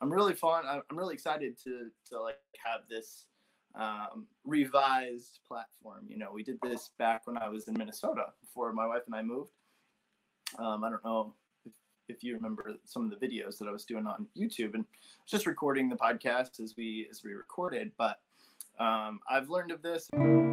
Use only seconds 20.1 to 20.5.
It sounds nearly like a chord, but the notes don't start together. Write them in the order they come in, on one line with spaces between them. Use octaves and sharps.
D4 C#3 E4 A#3